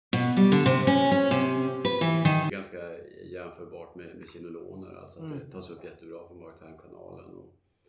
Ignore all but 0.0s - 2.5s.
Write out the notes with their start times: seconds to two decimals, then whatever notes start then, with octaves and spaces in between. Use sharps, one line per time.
0.13 B2
0.37 G3
0.52 D3
0.66 C3
0.87 C#4
1.12 C#4
1.31 C3
1.85 B4
2.01 E3
2.25 D#3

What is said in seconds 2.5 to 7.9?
ganska jämförbart med, med kinoloner. Alltså att det tas upp jättebra från mag-tarmkanalen. Och,